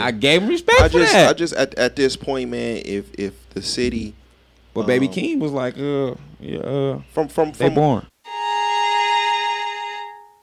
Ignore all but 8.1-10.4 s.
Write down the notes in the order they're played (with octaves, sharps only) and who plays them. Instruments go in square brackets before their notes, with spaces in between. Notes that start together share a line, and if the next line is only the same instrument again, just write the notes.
[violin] G#4 A#5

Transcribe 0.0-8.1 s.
I, I gave him respect I for just, that. I just at, at this point, man, if if the city but Baby um, Keem was like, "Uh, yeah, uh, from from They from born.